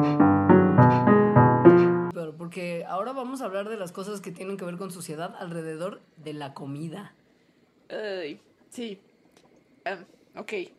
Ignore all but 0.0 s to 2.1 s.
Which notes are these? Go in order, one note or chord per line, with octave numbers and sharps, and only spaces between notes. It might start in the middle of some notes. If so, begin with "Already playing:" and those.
Already playing: D3
G2
F#3
B2
G#3
B2
F3